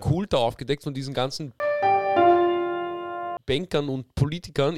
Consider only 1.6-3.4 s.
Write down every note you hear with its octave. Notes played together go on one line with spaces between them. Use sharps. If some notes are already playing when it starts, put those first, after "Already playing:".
Already playing: D5
G4 G5
F4 F5